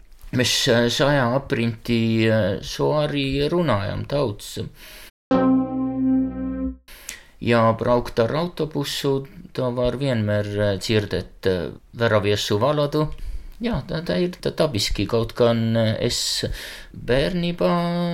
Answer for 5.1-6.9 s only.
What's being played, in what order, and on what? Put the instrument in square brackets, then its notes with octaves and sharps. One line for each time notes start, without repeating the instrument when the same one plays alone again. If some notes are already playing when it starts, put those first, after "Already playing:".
[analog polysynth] B1 C4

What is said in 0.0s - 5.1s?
Mēs eh, šajā aprintī eh, šo arī runājam daudz.